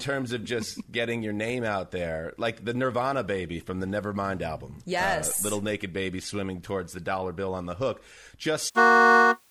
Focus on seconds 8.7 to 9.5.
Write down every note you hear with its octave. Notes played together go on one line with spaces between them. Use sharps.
A#3 F#4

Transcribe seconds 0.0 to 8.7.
terms of just getting your name out there, like the Nirvana baby from the Nevermind album, Yes. uh, little naked baby swimming towards the dollar bill on the hook, just